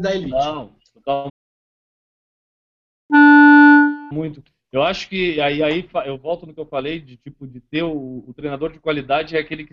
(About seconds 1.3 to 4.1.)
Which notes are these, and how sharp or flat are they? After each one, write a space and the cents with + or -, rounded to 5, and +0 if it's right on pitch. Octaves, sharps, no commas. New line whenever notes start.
D4 -5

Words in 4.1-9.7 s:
muito. Eu acho que aí, aí eu volto no que eu falei de tipo de ter o, o treinador de qualidade é aquele que